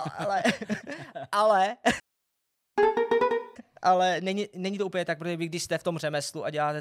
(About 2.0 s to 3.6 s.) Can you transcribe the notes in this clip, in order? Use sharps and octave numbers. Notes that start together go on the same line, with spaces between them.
G#4
A4
A#4
A#4
B4
A#4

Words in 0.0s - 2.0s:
ale, ale,